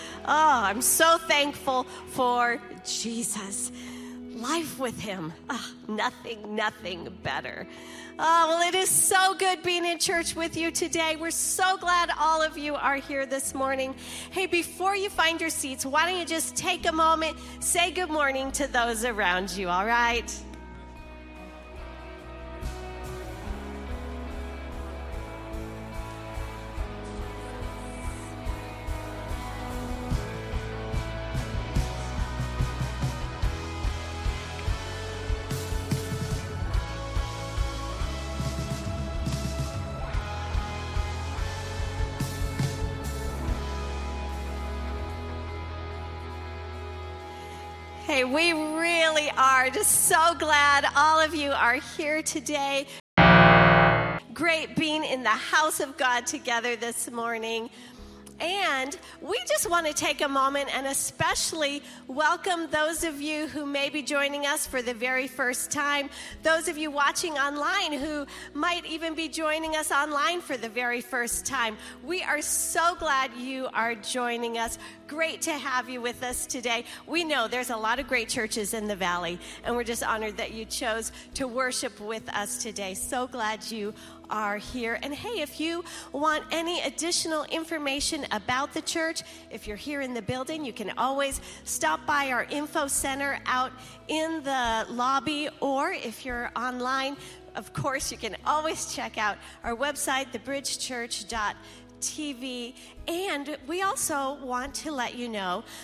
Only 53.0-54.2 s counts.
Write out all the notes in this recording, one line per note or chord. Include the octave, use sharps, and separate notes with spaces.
A#1 D#2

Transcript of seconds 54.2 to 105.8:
Great being in the house of God together this morning. And we just want to take a moment and especially welcome those of you who may be joining us for the very first time, those of you watching online who might even be joining us online for the very first time. We are so glad you are joining us. Great to have you with us today. We know there's a lot of great churches in the valley, and we're just honored that you chose to worship with us today. So glad you are here. And hey, if you want any additional information about the church, if you're here in the building, you can always stop by our info center out in the lobby, or if you're online, of course, you can always check out our website, thebridgechurch.tv. And we also want to let you know